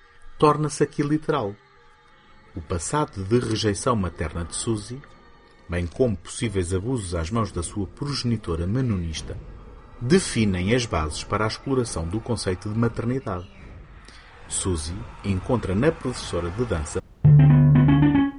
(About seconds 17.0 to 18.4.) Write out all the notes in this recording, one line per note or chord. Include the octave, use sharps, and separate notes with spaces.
D2 D3
C4
B3
B3
C#4
D4
C#4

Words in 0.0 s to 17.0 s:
torna-se aqui literal. O passado de rejeição materna de Suzy bem como possíveis abusos às mãos da sua progenitora manonista, definem as bases para a exploração do conceito de maternidade. Suzy encontra na professora de dança